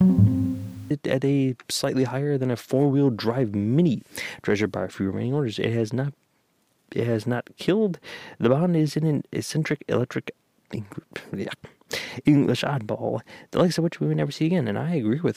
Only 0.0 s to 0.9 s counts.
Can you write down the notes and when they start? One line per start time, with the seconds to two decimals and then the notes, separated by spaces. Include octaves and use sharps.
0.01 F#3
0.09 C4
0.18 G#2
0.27 C4